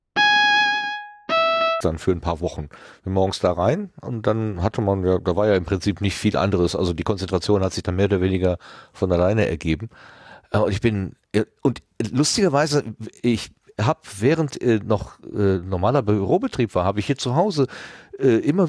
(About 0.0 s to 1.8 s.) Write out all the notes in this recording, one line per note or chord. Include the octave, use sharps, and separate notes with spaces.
G#5
E5